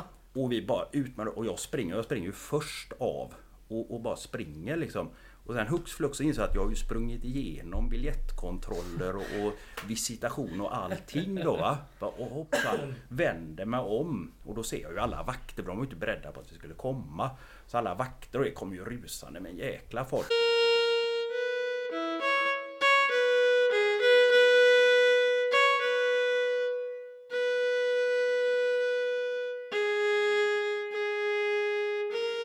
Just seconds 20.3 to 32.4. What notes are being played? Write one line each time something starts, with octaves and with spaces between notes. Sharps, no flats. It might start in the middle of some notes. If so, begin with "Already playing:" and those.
Already playing: A#4
B4
E4
C#5
C#5
B4
G#4
B4
B4
C#5
B4
B4
G#4
G#4
A#4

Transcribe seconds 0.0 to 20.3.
och vi bara ut med det. Och jag springer, jag springer ju först av. Och, och bara springer liksom. Och sen hux flux så inser jag att jag har ju sprungit igenom biljettkontroller och, och visitation och allting då va. Och hoppsan, vänder mig om. Och då ser jag ju alla vakter, för de var ju inte beredda på att vi skulle komma. Så alla vakter och det kommer ju rusande med en jäkla fart.